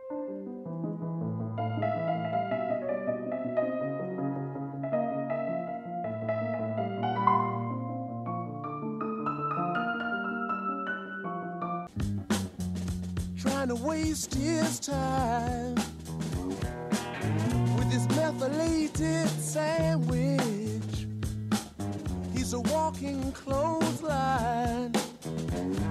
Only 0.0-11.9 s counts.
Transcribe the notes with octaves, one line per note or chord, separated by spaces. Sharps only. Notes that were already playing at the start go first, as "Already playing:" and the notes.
Already playing: C5
D4
G3
B3
E3
G#3
E3
A2
A2
A2 F5
G#3 E5
E3
F5
A2
E5
G3 F5
B2 E5
B2 D#5
C#5
G3 D5
B2 D#5
C4
E5
B2
D#5
C4
C#3
F#3
C#3
C#3
C#3
C#3
E5
A#3 D#5
C#3
A#3 E5
F3
A#3 F5
F3
A2 E5
A2
E5
A#3
E5
A2
G3 F5
A#2
F#5
G3 B5
C6
A#2
A#2
C4
C4
A#2
F3 C#6
D3
D3 D6
A3
A3 D#6
D3
E6
D3
D#6
F3
A#3 F6
A#3
F6
G3
E6
A#3
G3 E6
C#4
G3 F#6
G3
F3 C#6
F3
F3 D6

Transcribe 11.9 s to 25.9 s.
Trying to waste his time With his methylated sandwich He's a walking clothesline